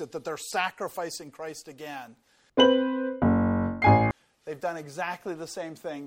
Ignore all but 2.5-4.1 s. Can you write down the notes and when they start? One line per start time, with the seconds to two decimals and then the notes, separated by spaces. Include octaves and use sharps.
2.57 C4 B4 C5 F#7
3.22 F#1
3.82 A1 G#5 C7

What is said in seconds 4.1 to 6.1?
They've done exactly the same thing.